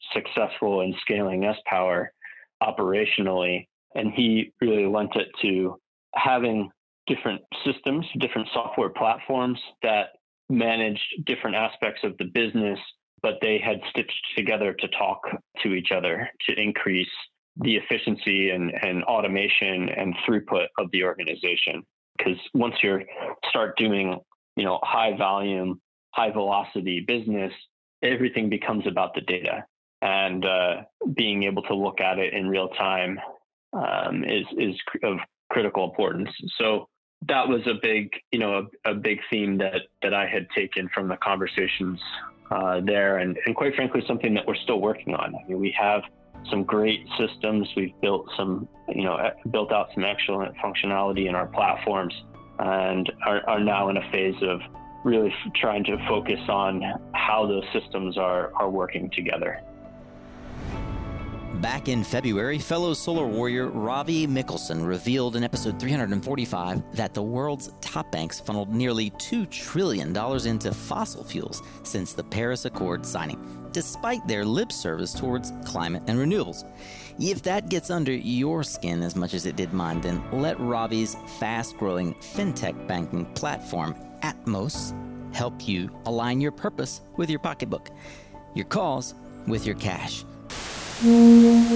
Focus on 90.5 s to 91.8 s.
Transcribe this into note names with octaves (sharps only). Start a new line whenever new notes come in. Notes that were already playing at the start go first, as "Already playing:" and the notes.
A#3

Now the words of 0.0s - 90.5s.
successful in scaling sPower operationally. And he really lent it to having different systems, different software platforms that managed different aspects of the business, but they had stitched together to talk to each other to increase the efficiency and, and automation and throughput of the organization. Because once you start doing, you know, high volume, high velocity business, everything becomes about the data and uh, being able to look at it in real time um, is is of critical importance. So that was a big, you know, a, a big theme that that I had taken from the conversations uh, there, and and quite frankly, something that we're still working on. I mean, we have some great systems. We've built some, you know, built out some excellent functionality in our platforms, and are, are now in a phase of really trying to focus on how those systems are are working together. Back in February, fellow solar warrior Ravi Mikkelsen revealed in episode 345 that the world's top banks funneled nearly $2 trillion into fossil fuels since the Paris Accord signing, despite their lip service towards climate and renewables. If that gets under your skin as much as it did mine, then let Ravi's fast growing fintech banking platform, Atmos, help you align your purpose with your pocketbook, your calls with your cash